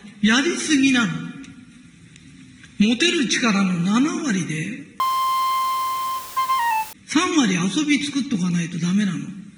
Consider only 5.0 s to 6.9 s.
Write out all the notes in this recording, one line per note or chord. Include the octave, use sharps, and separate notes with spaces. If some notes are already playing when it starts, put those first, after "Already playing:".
Already playing: C6
C6
C6
A#5
A5